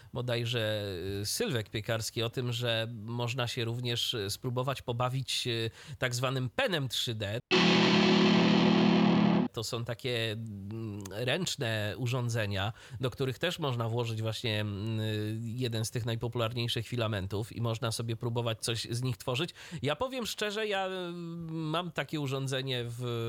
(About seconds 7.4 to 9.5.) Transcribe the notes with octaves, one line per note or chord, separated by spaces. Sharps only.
F3 G#3 B3 E4 F#4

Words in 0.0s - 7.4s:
bodajże Sylwek Piekarski o tym, że można się również spróbować pobawić tak zwanym penem 3D.